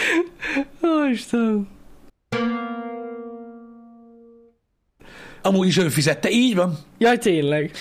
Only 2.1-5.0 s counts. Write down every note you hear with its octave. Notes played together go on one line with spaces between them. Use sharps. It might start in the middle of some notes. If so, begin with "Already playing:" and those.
A#3 B3